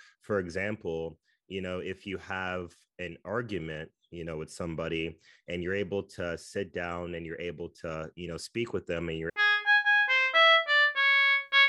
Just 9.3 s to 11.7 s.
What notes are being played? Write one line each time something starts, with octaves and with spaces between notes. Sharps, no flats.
G#4
G#5
G#5
C5
E5
D5
C#5
C#5